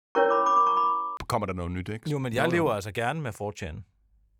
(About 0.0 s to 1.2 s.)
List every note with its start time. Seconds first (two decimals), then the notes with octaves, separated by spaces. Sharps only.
0.15 C#4 E4 A#4 C#5 A#5 C#6
0.30 B5 D6
0.46 B5 D6
0.56 B5 D6
0.66 A#5 C#6
0.77 B5 D6